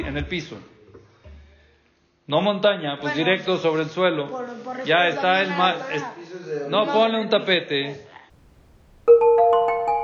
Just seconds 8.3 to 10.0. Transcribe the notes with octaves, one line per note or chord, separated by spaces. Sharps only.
A#4
A5
F5
C6
G5
G#5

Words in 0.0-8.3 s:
en el piso? No montaña, pues Bueno, directo sobre el suelo. por- por ya está el la ma- Torah. es- No, ponle un tapete